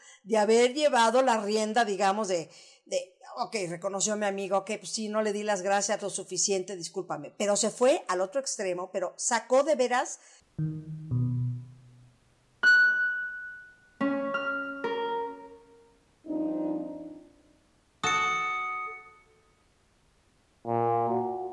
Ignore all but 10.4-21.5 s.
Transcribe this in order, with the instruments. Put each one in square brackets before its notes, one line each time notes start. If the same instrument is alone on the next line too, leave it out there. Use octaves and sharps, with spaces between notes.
[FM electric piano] D#3
B2
[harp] F#6
C#4
F6
A#4
[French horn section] G2 F3 C4 D4 D#4
[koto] F#4 A4 [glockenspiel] D#6 C#7
[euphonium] A#2
F#4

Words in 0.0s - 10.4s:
de haber llevado la rienda, digamos, de, de ok, reconoció mi amigo, ok, pues sí, no le di las gracias lo suficiente, discúlpame. Pero se fue al otro extremo, pero sacó de veras